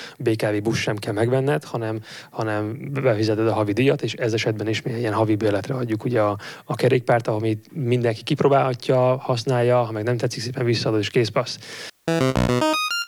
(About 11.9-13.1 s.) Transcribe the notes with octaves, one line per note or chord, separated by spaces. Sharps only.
E3
C3
B1
B2
D#4
D#6
F6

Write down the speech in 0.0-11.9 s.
BKV busz sem kell megvenned, hanem, hanem befizeted a havi díjat, és ez esetben is mi ilyen havi bérletre adjuk ugye a, a kerékpárt, amit mindenki kipróbálhatja, használja, ha meg nem tetszik, szépen visszaadod és készpassz.